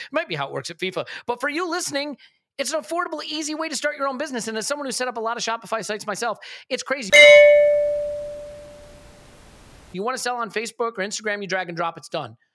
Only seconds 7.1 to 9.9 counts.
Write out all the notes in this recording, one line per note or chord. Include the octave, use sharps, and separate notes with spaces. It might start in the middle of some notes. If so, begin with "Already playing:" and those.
D5 C7 C#7 F#7